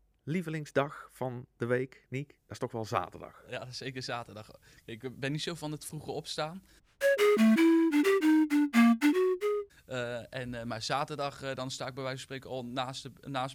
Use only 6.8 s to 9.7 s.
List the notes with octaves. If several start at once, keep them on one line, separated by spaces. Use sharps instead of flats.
C#5
G#4
A3
E4
D4
G4
D#4
D4
A#3
D4
F#4
G#4